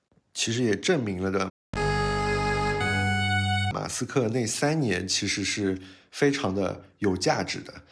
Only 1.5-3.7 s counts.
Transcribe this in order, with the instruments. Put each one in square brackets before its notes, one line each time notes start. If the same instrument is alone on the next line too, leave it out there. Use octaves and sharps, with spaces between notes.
[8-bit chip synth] G1 G#4
[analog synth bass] G2 [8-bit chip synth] F#5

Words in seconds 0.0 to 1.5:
其实也证明了，对吧？